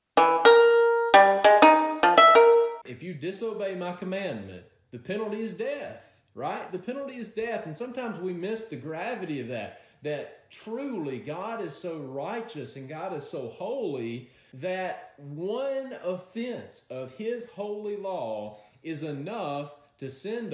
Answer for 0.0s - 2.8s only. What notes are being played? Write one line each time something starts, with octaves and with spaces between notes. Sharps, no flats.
E3
A#4
G3
G#3
D#4
F3
E5
A#4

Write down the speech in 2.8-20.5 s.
If you disobey my commandment, the penalty is death, right? The penalty is death. And sometimes we miss the gravity of that that truly God is so righteous and God is so holy that one offense of His holy law is enough to send